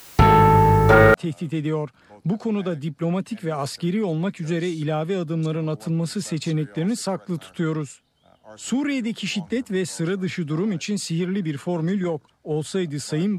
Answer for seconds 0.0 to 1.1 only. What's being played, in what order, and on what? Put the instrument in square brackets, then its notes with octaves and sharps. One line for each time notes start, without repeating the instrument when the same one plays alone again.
[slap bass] G#1 G2 [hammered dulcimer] A4
[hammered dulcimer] A2 A#4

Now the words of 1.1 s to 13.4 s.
tehdit ediyor. Bu konuda diplomatik ve askeri olmak üzere ilave adımların atılması seçeneklerini saklı tutuyoruz. Suriye'deki şiddet ve sıra dışı durum için sihirli bir formül yok. Olsaydı Sayın